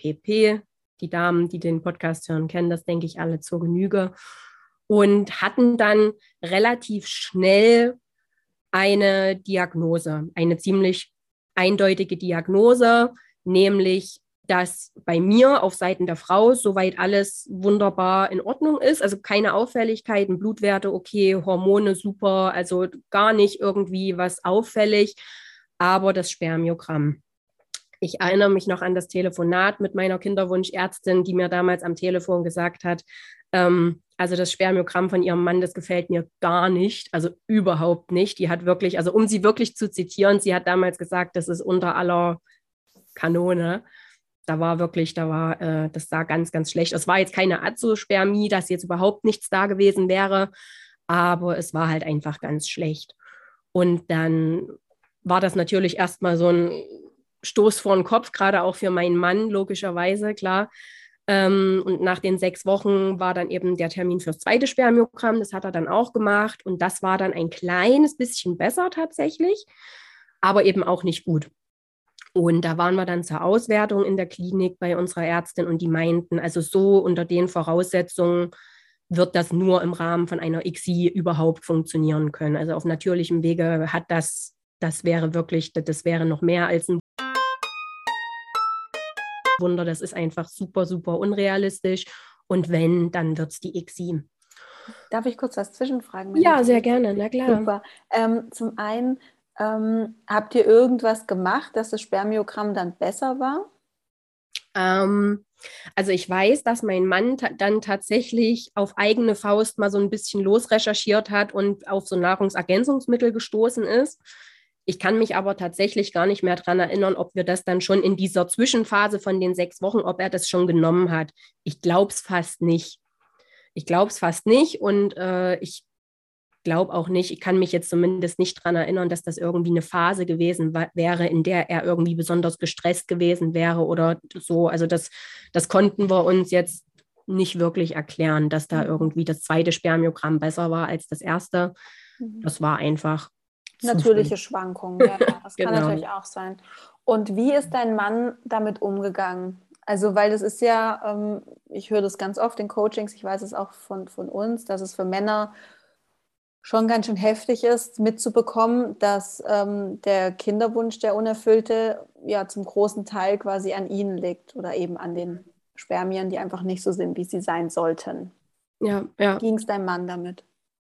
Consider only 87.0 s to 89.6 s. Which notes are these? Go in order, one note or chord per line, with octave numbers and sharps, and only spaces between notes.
C4
C5
D#6
A#5
E6
D#5
G#5
C5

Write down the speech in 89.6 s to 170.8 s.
Wunder. Das ist einfach super, super unrealistisch. Und wenn, dann wird es die ICSI. Darf ich kurz was zwischenfragen? Ja, sehr gerne, na klar. Super. Ähm, zum einen, ähm, habt ihr irgendwas gemacht, dass das Spermiogramm dann besser war? Ähm, also ich weiß, dass mein Mann dann tatsächlich auf eigene Faust mal so ein bisschen losrecherchiert hat und auf so Nahrungsergänzungsmittel gestoßen ist. Ich kann mich aber tatsächlich gar nicht mehr daran erinnern, ob wir das dann schon in dieser Zwischenphase von den sechs Wochen, ob er das schon genommen hat. Ich glaube es fast nicht. Ich glaube es fast nicht und äh, ich glaube auch nicht, ich kann mich jetzt zumindest nicht daran erinnern, dass das irgendwie eine Phase gewesen wäre, in der er irgendwie besonders gestresst gewesen wäre oder so. Also das, das konnten wir uns jetzt nicht wirklich erklären, dass da mhm. irgendwie das zweite Spermiogramm besser war als das erste. Mhm. Das war einfach Natürliche Schwankungen, ja, das genau. kann natürlich auch sein. Und wie ist dein Mann damit umgegangen? Also, weil das ist ja, ähm, ich höre das ganz oft in Coachings, ich weiß es auch von, von uns, dass es für Männer schon ganz schön heftig ist, mitzubekommen, dass ähm, der Kinderwunsch, der Unerfüllte, ja zum großen Teil quasi an ihnen liegt oder eben an den Spermien, die einfach nicht so sind, wie sie sein sollten. Ja, ja. Ging es deinem Mann damit?